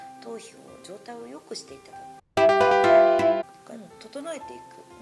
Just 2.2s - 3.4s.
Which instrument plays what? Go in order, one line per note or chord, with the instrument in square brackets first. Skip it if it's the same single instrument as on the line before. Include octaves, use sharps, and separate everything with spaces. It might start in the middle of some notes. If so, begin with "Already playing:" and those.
[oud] E4 [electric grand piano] G4
[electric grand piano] G4
[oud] F4 [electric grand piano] B4
[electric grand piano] G4
[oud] E4 [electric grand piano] F4
[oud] E4